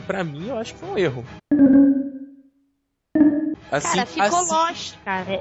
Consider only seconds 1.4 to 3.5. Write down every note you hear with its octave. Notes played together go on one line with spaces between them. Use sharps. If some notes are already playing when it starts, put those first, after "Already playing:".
D4
C#4
C4
C#4
D#4
D4